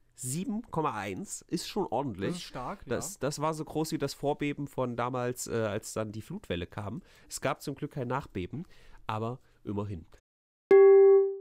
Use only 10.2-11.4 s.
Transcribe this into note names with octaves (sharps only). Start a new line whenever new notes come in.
G4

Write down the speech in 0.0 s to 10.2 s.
7,1 ist schon ordentlich. Das ist stark, Das, das war so groß wie das Vorbeben von damals, äh, als dann die Flutwelle kam. Es gab zum Glück kein Nachbeben, aber immerhin.